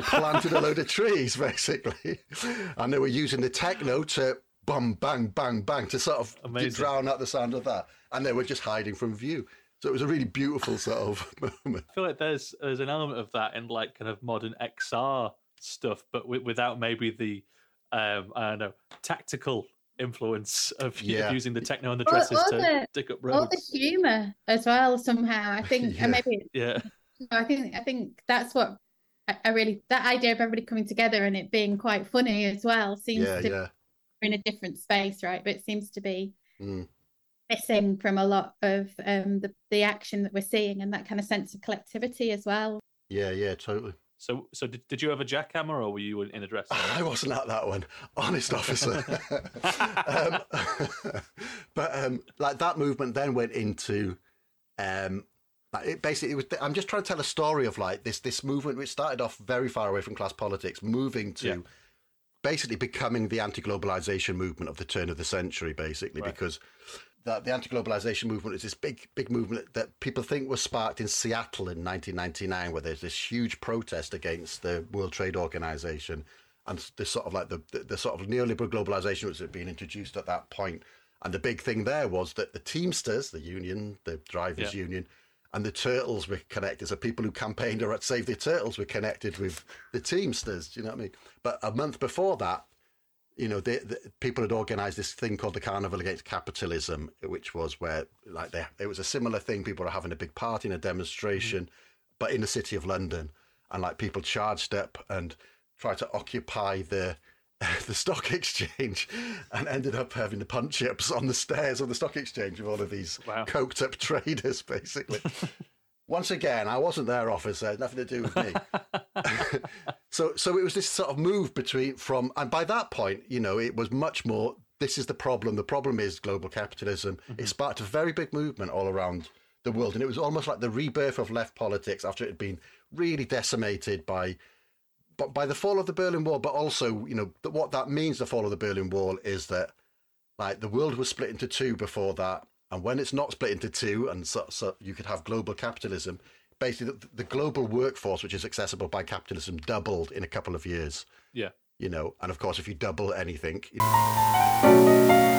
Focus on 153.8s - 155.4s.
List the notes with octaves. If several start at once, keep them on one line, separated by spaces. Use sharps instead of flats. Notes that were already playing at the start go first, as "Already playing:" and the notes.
Already playing: A2 B5 C6
A#5
A5
F#5
G5
B2 F#3 A3 C#4 D5
D#5
F5